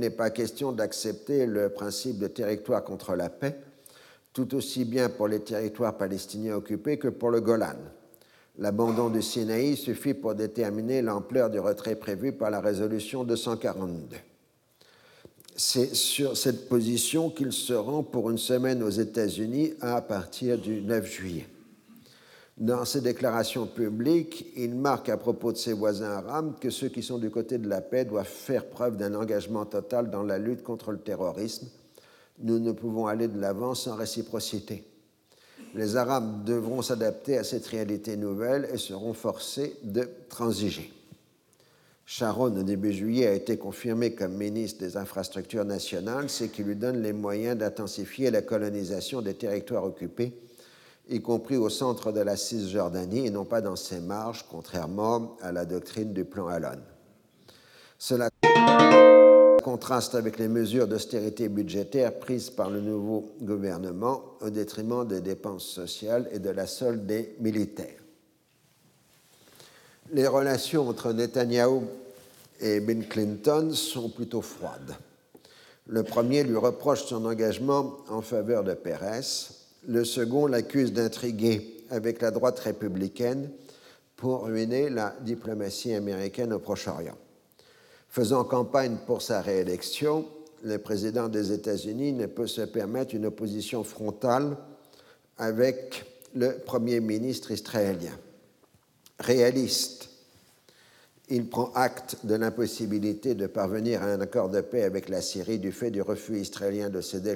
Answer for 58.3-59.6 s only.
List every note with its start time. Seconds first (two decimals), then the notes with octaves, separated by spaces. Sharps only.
58.43 A#4
58.55 A#3
58.67 D4
58.79 D#4
58.91 C5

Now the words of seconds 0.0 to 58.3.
n'est pas question d'accepter le principe de territoire contre la paix, tout aussi bien pour les territoires palestiniens occupés que pour le Golan. L'abandon du Sinaï suffit pour déterminer l'ampleur du retrait prévu par la résolution 242. C'est sur cette position qu'il se rend pour une semaine aux États-Unis à partir du 9 juillet. Dans ses déclarations publiques, il marque à propos de ses voisins arabes que ceux qui sont du côté de la paix doivent faire preuve d'un engagement total dans la lutte contre le terrorisme. Nous ne pouvons aller de l'avant sans réciprocité. Les Arabes devront s'adapter à cette réalité nouvelle et seront forcés de transiger. Sharon, au début juillet, a été confirmé comme ministre des Infrastructures nationales, ce qui lui donne les moyens d'intensifier la colonisation des territoires occupés y compris au centre de la Cisjordanie et non pas dans ses marges, contrairement à la doctrine du plan Allon. Cela